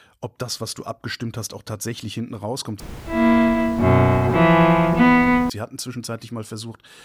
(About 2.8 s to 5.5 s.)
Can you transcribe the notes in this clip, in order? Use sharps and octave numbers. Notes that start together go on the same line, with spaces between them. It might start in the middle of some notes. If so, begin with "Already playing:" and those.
A#3 E4
F#2 B2
E3 F3
B3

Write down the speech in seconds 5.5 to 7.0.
Sie hatten zwischenzeitlich mal versucht,